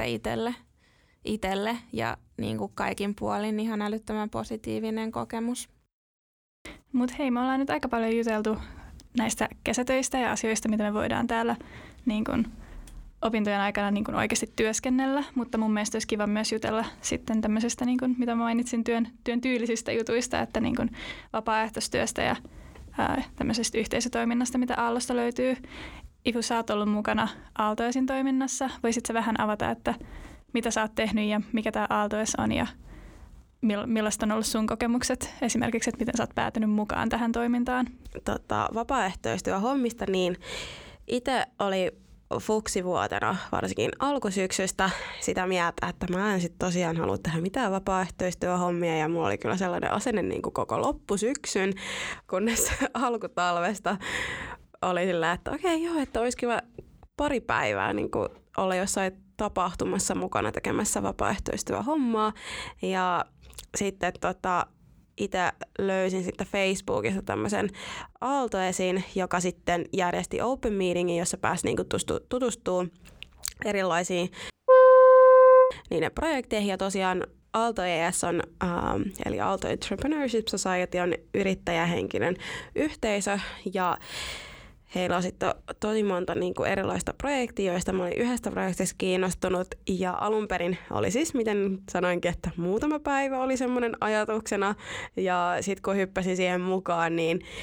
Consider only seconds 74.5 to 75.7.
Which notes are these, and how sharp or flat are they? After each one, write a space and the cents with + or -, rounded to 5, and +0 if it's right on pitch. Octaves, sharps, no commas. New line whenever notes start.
C5 -25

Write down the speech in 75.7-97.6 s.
niiden projekteihin. Ja tosiaan Aalto ES on, ähm, eli Aalto Entrepreneurship Society on yrittäjähenkinen yhteisö ja heillä on sitten tosi monta niin kuin erilaista projektia, joista mä olin yhdestä projektista kiinnostunut. Ja alun perin oli siis, miten sanoinkin, että muutama päivä oli semmoinen ajatuksena. Ja sitten kun hyppäsin siihen mukaan, niin